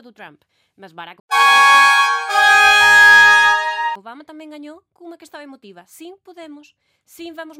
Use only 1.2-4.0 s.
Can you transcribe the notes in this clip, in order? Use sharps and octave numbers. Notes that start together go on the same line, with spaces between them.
A#4 G5 G#5 C#6
G#4 D#5 G5 G#5
A#5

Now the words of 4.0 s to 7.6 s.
Obama tamén gañou con unha questão emotiva. Sim, podemos. Sim, vamos